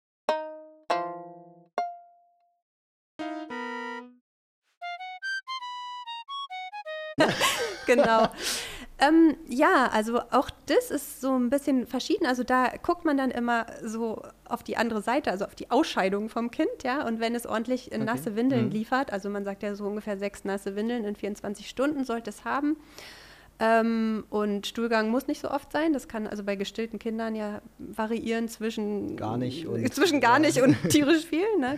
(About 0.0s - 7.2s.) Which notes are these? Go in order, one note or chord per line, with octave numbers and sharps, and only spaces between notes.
D#4
E3 F3 F4
F5
D#4 E4 F5
B3 A#4 B5
F5
F#5
G6
C6
B5
A#5
C#6
F#5
G#5
D#5